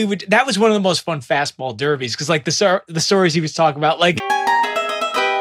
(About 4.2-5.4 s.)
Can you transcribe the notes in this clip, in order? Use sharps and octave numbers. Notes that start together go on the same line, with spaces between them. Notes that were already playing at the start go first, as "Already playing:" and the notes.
Already playing: G4 C#5
G#5
A#5
G#4 D#5 E5
E5
D#5
E5
G4 B4 D#5 E5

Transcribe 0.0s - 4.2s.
would that was one of the most fun fastball derbies because like the the stories he was talking about, like